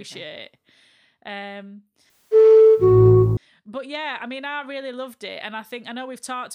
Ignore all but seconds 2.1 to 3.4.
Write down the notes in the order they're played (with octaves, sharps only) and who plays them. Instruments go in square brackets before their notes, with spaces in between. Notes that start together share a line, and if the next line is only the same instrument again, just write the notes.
[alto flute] A4
[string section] A1 [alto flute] F#4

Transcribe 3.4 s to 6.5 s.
but yeah, I mean, I really loved it, and I think I know we've talked